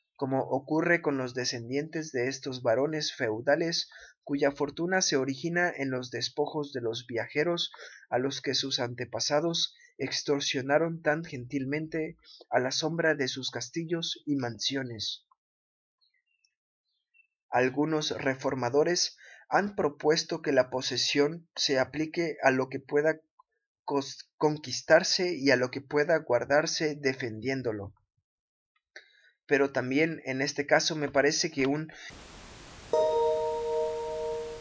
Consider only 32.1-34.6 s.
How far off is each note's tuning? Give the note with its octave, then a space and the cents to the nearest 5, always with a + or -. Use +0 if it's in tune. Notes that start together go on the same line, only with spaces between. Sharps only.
A#4 +0 D#5 +10 A#5 -5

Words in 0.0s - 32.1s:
como ocurre con los descendientes de estos varones feudales cuya fortuna se origina en los despojos de los viajeros a los que sus antepasados extorsionaron tan gentilmente a la sombra de sus castillos y mansiones. Algunos reformadores han propuesto que la posesión se aplique a lo que pueda conquistarse y a lo que pueda guardarse defendiéndolo. Pero también en este caso me parece que un